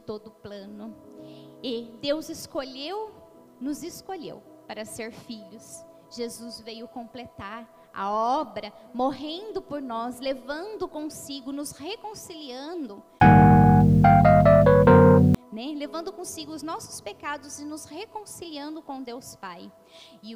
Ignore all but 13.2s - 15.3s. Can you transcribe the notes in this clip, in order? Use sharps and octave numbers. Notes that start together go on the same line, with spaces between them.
A#1 G#2 D#3 G3 A#3 F#5 G#5
F5 G5
D#5 F5
D5 E5
B4 C#5
F#2 D3 F#3 B3 A#4 C5